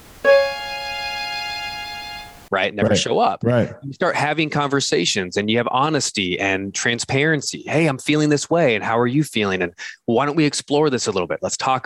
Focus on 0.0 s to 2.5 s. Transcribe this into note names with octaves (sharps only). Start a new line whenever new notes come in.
C#5 F5 G#5